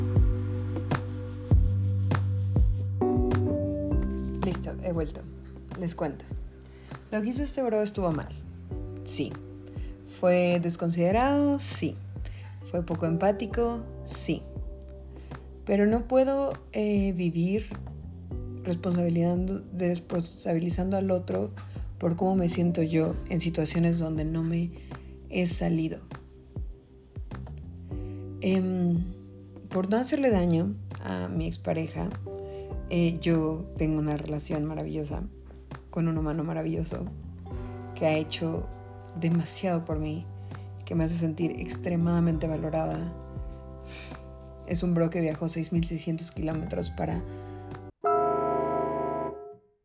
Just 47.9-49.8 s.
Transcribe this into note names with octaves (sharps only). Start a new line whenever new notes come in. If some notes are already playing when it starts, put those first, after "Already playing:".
D#2 C3 E4 G#4 F5 E6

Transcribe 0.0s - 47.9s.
Les cuento. Lo que hizo este bro estuvo mal. Sí. ¿Fue desconsiderado? Sí. ¿Fue poco empático? Sí. Pero no puedo eh, vivir responsabilizando, al otro por cómo me siento yo en situaciones donde no me he salido. Em, por no hacerle daño a mi expareja, eh, yo tengo una relación maravillosa con un humano maravilloso que ha hecho demasiado por mí, que me hace sentir extremadamente valorada. Es un bro que viajó 6.600 kilómetros para